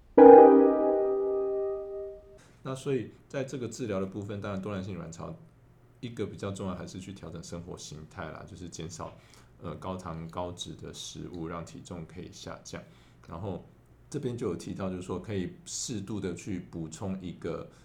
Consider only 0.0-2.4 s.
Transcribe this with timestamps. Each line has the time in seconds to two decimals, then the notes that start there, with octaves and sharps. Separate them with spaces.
0.17 C#4 D#4 A#4 B4 G5 G#5
0.38 G4 D#5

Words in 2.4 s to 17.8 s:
那所以在这个治疗的部分，当然多囊性卵巢一个比较重要还是去调整生活形态啦，就是减少呃高糖高脂的食物，让体重可以下降。然后这边就有提到，就是说可以适度的去补充一个